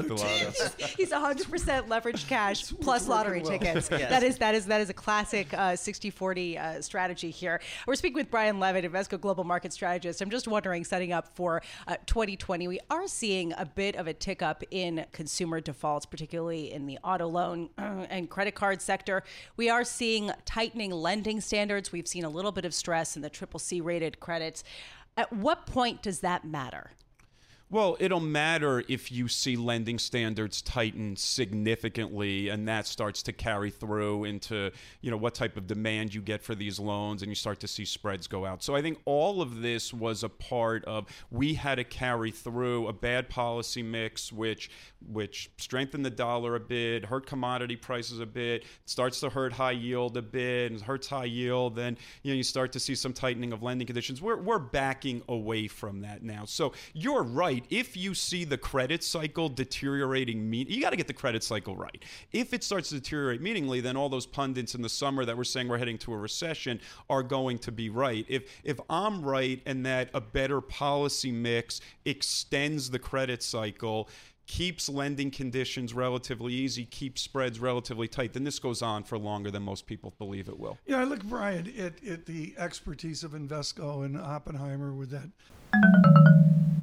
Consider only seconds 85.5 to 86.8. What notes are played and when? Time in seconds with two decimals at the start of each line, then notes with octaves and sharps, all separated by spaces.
85.73 G#3
85.83 F#3
85.94 F3
86.04 D#3
86.16 D#3
86.26 F3